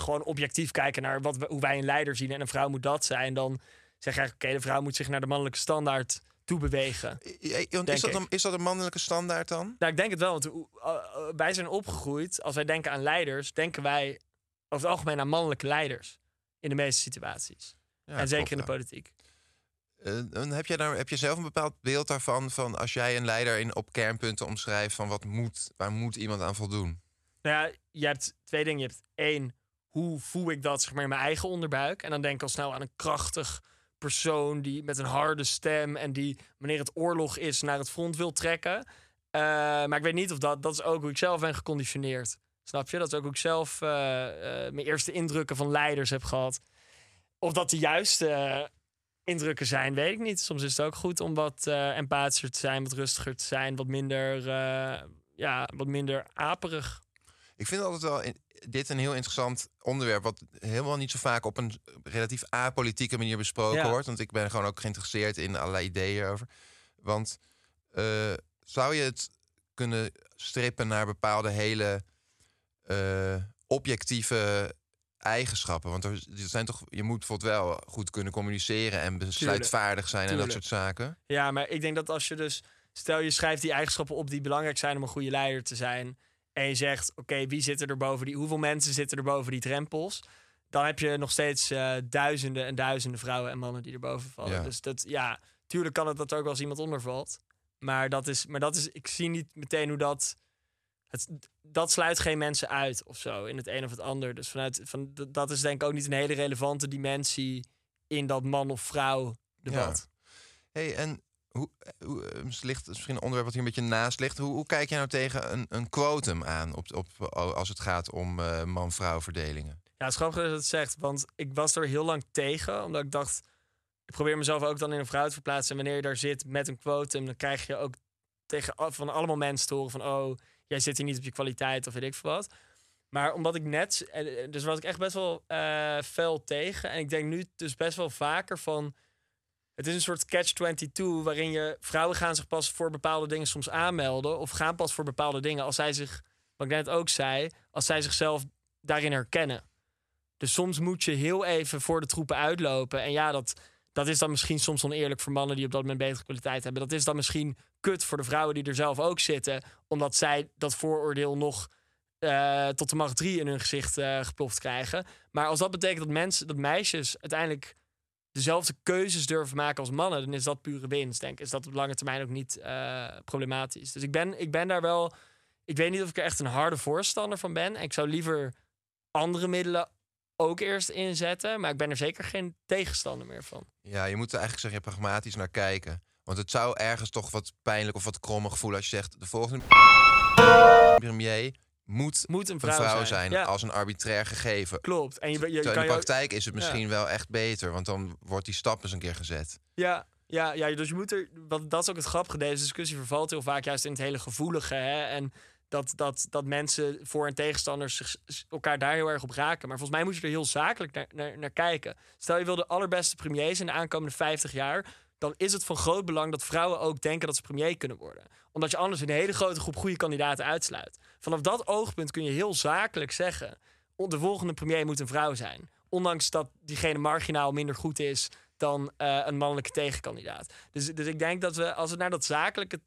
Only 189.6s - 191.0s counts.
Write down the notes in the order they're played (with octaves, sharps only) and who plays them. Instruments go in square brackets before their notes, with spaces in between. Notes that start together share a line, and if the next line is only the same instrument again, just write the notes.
[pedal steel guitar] C#6 [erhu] E6
[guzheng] A#3 [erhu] B4
[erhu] D#5